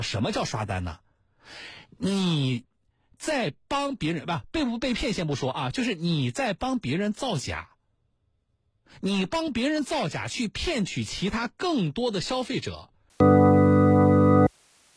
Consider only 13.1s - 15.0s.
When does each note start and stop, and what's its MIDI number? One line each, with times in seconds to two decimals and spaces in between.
13.20 14.46 43
13.20 14.46 50
13.20 14.46 59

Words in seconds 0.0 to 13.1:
什么叫刷单呢？你在帮别人吧，被不被骗先不说啊，就是你在帮别人造假，你帮别人造假去骗取其他更多的消费者，